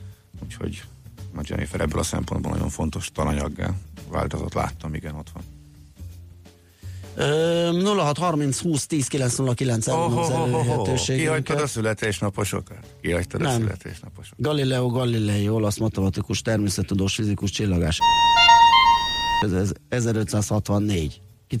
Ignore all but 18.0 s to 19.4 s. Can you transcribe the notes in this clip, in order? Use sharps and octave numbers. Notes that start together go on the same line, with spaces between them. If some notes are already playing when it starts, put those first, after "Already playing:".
Already playing: A#5
F5
A#5
A#5
C6
A#5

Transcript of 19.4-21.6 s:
ez- ez 1564. Kit